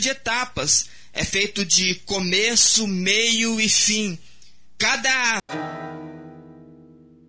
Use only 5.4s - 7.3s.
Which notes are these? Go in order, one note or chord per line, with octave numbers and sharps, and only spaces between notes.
E2 D#3 E4 B4 D#5 G5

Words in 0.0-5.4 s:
de etapas, é feito de começo, meio e fim. Cada